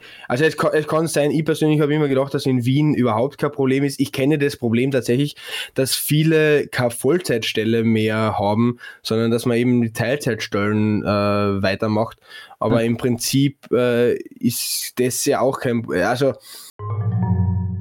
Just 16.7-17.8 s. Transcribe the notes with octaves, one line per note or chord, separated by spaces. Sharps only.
G#2
A#2
F3
F#3
F#2